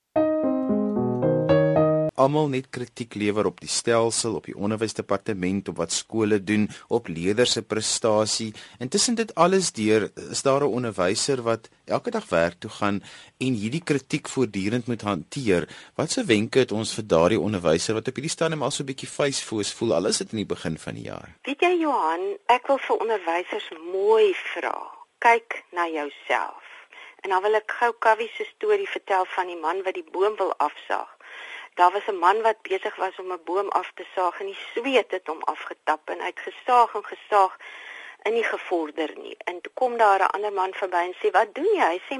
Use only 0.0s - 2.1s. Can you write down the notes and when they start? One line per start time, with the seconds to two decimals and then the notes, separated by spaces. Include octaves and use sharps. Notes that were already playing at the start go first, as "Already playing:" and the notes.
0.16 D#4 D#5
0.43 C4
0.69 G#3
0.96 B2
1.22 D#3 C5
1.49 D#3 C#5
1.76 D#3 D#5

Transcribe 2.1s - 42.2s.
almal net kritiek lewer op die stelsel, op die onderwysdepartement, op wat skole doen, op leerders se prestasie. Intussen dit alles deur is daar 'n onderwyser wat elke dag werk toe gaan en hierdie kritiek voortdurend moet hanteer. Watse wenke het ons vir daardie onderwyser wat op hierdie stadium al so 'n bietjie vuisfoos voel al is dit in die begin van die jaar? Weet jy Johan, ek wil vir onderwysers mooi vra. Kyk na jouself. En dan wil ek gou Kawie se storie vertel van die man wat die boom wil afsaag. Daar was 'n man wat besig was om 'n boom af te saag en die sweet het hom afgetap en hy het gesaag en gesaag en nie gevorder nie. En toe kom daar 'n ander man verby en sê: "Wat doen jy?" Hy sê: